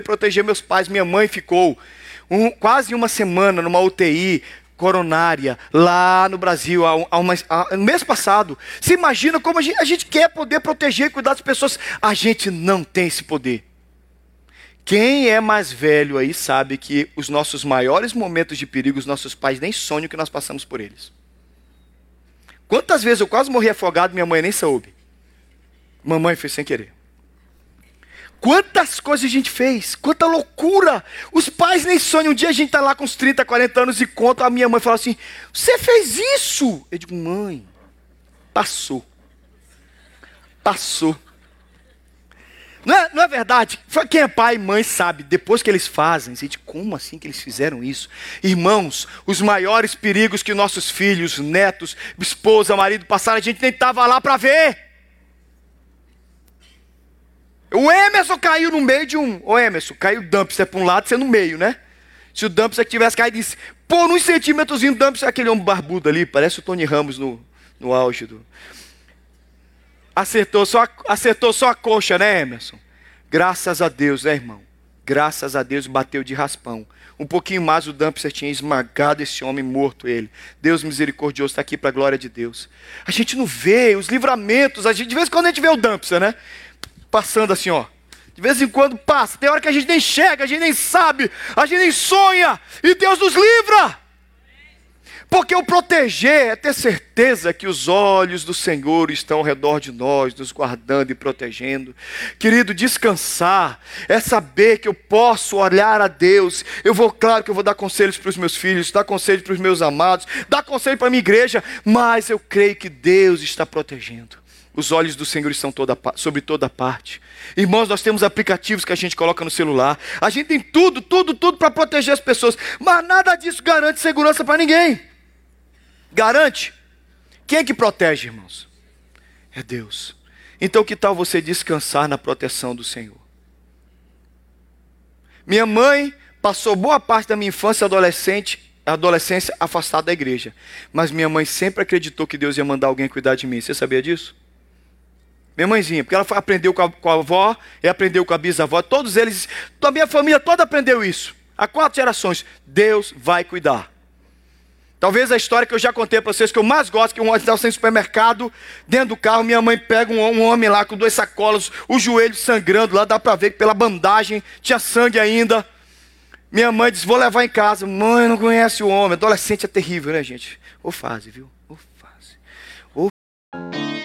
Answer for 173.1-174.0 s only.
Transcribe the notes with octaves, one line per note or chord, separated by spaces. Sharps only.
F2 G#5 F6
D3 A3 C4 D#4 E4